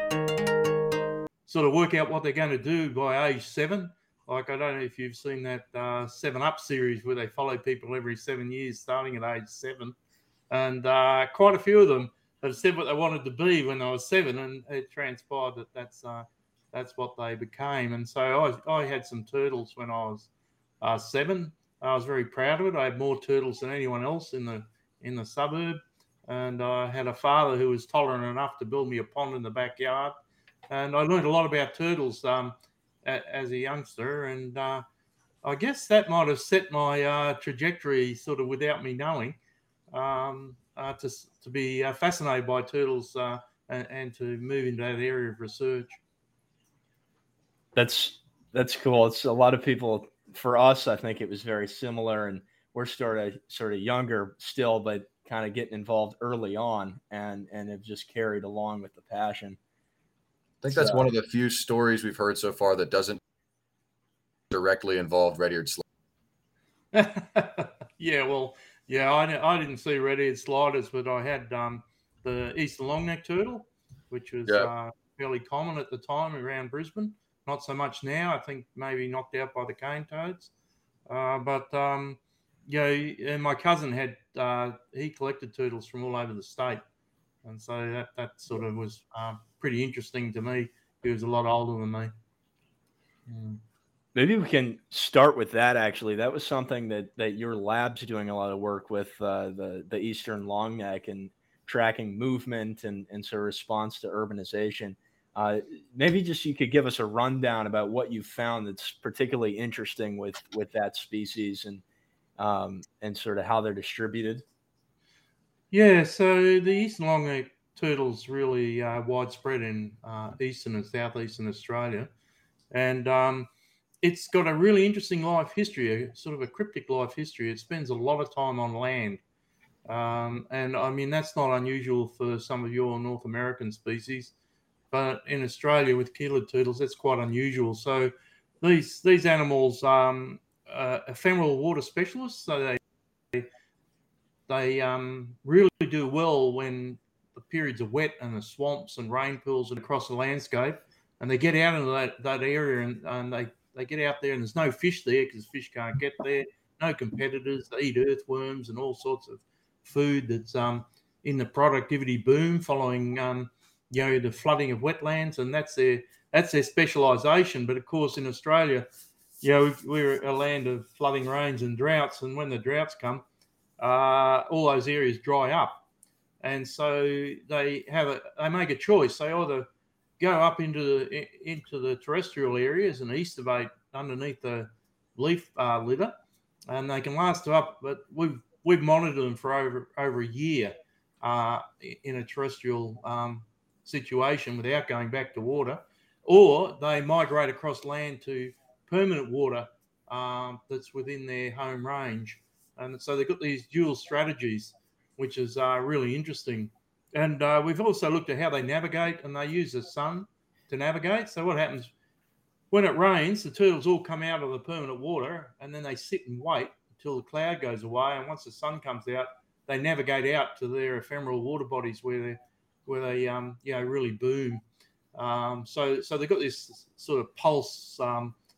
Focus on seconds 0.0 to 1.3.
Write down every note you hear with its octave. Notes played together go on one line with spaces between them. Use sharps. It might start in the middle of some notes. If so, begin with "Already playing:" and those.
Already playing: G#3 D#4 D#5
D#3 C#5
F5
G#3
A#4
D#3 C#5
D#4 C5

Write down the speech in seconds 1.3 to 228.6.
sort of work out what they're going to do by age seven. Like I don't know if you've seen that uh, Seven Up series where they follow people every seven years, starting at age seven, and uh, quite a few of them have said what they wanted to be when they were seven, and it transpired that that's uh, that's what they became. And so I, I had some turtles when I was uh, seven. I was very proud of it. I had more turtles than anyone else in the in the suburb, and I had a father who was tolerant enough to build me a pond in the backyard. And I learned a lot about turtles um, as a youngster, and uh, I guess that might have set my uh, trajectory sort of without me knowing um, uh, to to be uh, fascinated by turtles uh, and, and to move into that area of research. That's that's cool. It's a lot of people for us, I think it was very similar, and we're sort of sort of younger still, but kind of getting involved early on, and and have just carried along with the passion. I think that's one of the few stories we've heard so far that doesn't directly involve red-eared sliders. yeah, well, yeah, I, I didn't see red-eared sliders, but I had um, the eastern long-neck turtle, which was yeah. uh, fairly common at the time around Brisbane. Not so much now. I think maybe knocked out by the cane toads. Uh, but um, yeah, and my cousin had uh, he collected turtles from all over the state, and so that that sort of was uh, pretty interesting to me. He was a lot older than me. Mm. Maybe we can start with that. Actually, that was something that that your lab's doing a lot of work with uh, the the eastern long neck and tracking movement and and sort of response to urbanization. Uh, maybe just you could give us a rundown about what you found that's particularly interesting with with that species and um, and sort of how they're distributed. Yeah, so the eastern longneck turtle's really uh, widespread in uh, eastern and southeastern Australia, and um, it's got a really interesting life history, a sort of a cryptic life history. It spends a lot of time on land. Um, and I mean, that's not unusual for some of your North American species but in Australia with chelid turtles, that's quite unusual. So these these animals um, uh, ephemeral water specialists, so they they um, really do well when the periods are wet and the swamps and rain pools and across the landscape, and they get out into that, that area and, and they, they get out there and there's no fish there because fish can't get there, no competitors, they eat earthworms and all sorts of food that's um, in the productivity boom following um, you know the flooding of wetlands, and that's their that's their specialisation. But of course, in Australia, you know we're a land of flooding rains and droughts, and when the droughts come, uh, all those areas dry up, and so they have a they make a choice. They either go up into the into the terrestrial areas and excavate underneath the leaf uh, litter, and they can last up. But we've we've monitored them for over over a year uh, in a terrestrial um, situation without going back to water, or they migrate across land to permanent water um, that's within their home range. And so they've got these dual strategies, which is uh, really interesting. And uh, we've also looked at how they navigate, and they use the sun to navigate. So what happens when it rains? The turtles all come out of the permanent water, and then they sit and wait until the cloud goes away. And once the sun comes out, they navigate out to their ephemeral water bodies where they're where they um, you know really boom. Um, so so they've got this sort of pulse um,